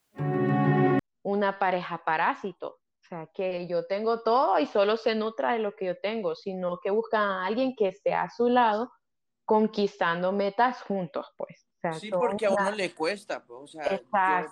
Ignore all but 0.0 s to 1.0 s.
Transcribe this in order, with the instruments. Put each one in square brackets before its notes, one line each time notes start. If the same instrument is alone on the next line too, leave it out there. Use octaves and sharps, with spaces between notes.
[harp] D3 [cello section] G#3 C#4 F#4
[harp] C3
C#3
D3